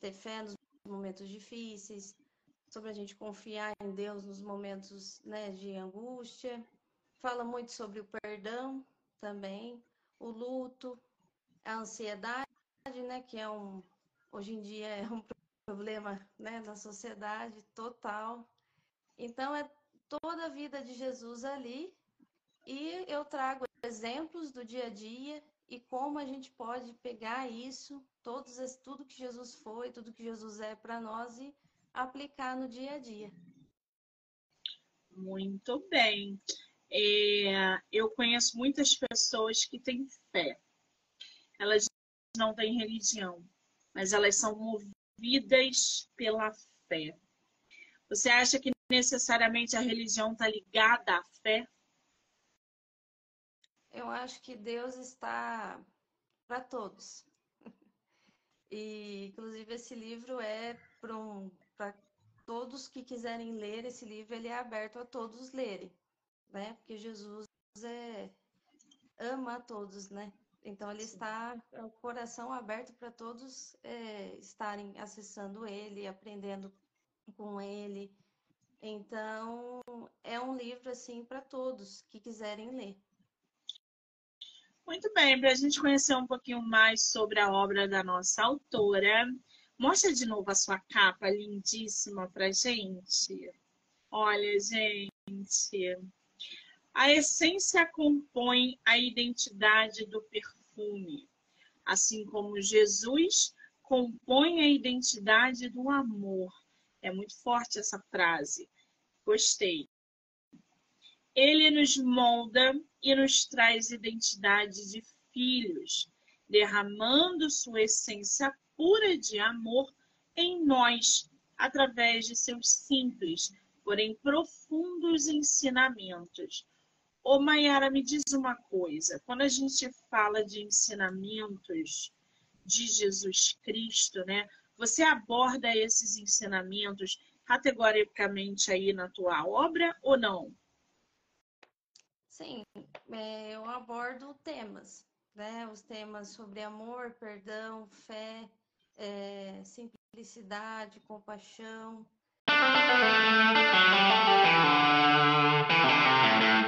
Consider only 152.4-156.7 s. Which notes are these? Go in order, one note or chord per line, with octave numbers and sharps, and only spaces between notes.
D4
C4
D4
B3
A3
D4
F#3
G3
A3
G3
E3
D3
E3
C3
D3
C3
A2
A2